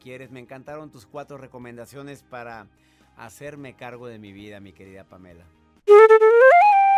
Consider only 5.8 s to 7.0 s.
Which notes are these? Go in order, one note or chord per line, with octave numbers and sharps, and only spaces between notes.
G#4
A4
A4
A4
A#4
C5
F5
G#5
G5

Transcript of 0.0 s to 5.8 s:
quieres. Me encantaron tus cuatro recomendaciones para hacerme cargo de mi vida, mi querida Pamela.